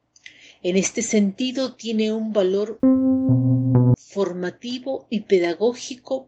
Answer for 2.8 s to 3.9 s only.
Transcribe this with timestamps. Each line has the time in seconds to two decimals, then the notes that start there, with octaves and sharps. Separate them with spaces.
2.83 C4
3.29 B2
3.75 B2